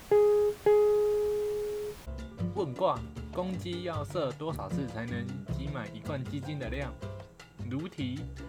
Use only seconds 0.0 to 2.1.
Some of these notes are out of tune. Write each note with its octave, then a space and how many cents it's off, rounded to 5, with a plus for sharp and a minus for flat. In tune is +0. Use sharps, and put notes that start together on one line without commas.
G#4 +5
G#4 +15